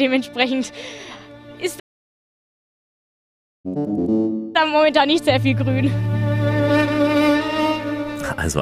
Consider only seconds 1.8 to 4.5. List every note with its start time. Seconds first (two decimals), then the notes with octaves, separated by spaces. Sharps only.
3.65 F#2
3.75 D3
3.86 G#2
3.97 F2
4.07 A2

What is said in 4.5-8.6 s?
da momentan nicht sehr viel Grün. Also